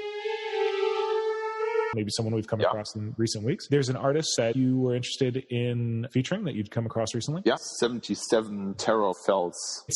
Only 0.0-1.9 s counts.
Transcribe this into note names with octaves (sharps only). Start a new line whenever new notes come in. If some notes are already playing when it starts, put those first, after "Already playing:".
Already playing: G#4
A4
G4
A4
A#4